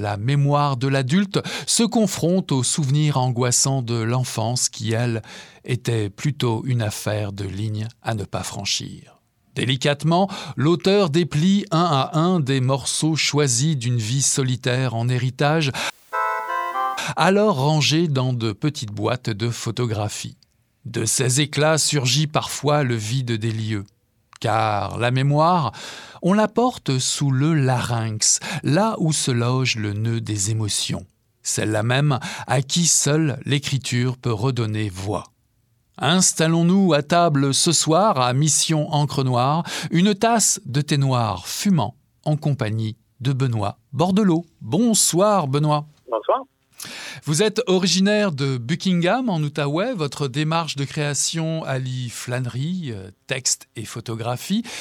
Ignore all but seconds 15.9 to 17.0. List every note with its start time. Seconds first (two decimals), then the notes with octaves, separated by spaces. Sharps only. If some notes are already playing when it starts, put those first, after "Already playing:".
16.13 A4 B4 C5 E5
16.48 F4 C5 B5
16.74 C4 G4 C6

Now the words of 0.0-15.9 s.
La mémoire de l'adulte se confronte aux souvenirs angoissants de l'enfance qui, elle, était plutôt une affaire de ligne à ne pas franchir. Délicatement, l'auteur déplie un à un des morceaux choisis d'une vie solitaire en héritage,